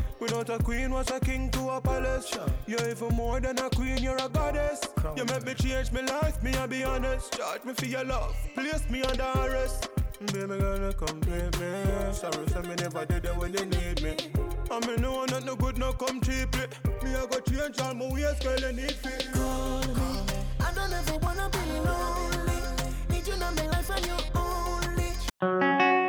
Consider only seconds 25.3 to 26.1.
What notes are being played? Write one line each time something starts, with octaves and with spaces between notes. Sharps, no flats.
F#3
C#4
F#4